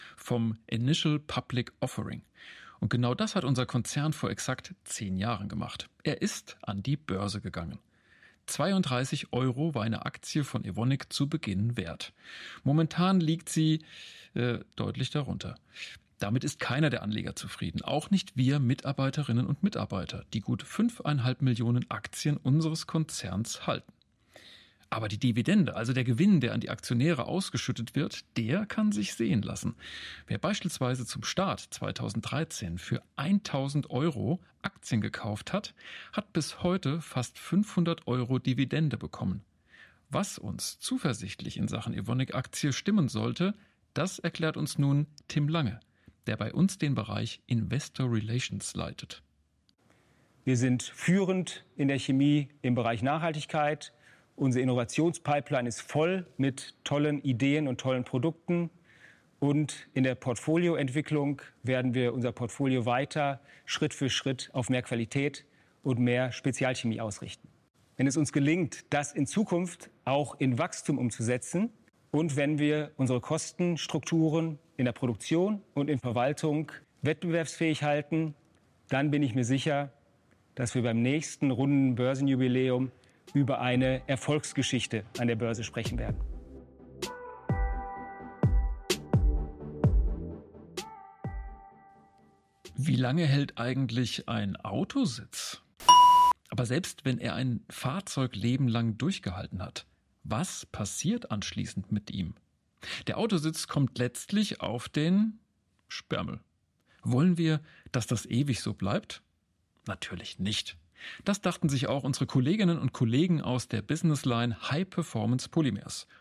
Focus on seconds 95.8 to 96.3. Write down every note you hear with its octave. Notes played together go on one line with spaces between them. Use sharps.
B5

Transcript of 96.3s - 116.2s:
Aber selbst wenn er ein Fahrzeug lebenlang durchgehalten hat, was passiert anschließend mit ihm? Der Autositz kommt letztlich auf den Sperrmüll. Wollen wir, dass das ewig so bleibt? Natürlich nicht. Das dachten sich auch unsere Kolleginnen und Kollegen aus der Businessline High Performance Polymers